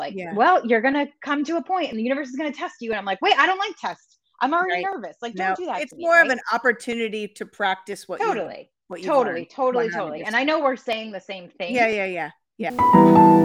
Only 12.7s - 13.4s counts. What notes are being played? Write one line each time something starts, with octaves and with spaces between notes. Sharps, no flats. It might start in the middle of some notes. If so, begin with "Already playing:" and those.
Already playing: B3
B5
E3 G3 B3 E4 A#5
A5